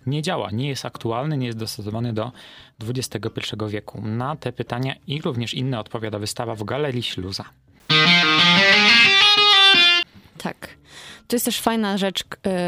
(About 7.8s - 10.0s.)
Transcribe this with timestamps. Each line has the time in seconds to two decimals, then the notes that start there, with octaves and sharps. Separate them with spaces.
7.90 D#3
8.06 F3
8.23 D#3
8.38 F3
8.56 G3
8.72 G#3
8.88 A#3
9.04 G4
9.20 G#4
9.37 G#4
9.53 G4
9.75 F4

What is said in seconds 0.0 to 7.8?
nie działa, nie jest aktualny, nie jest dostosowany do XXI wieku. Na te pytania i również inne odpowiada wystawa w Galerii Śluza.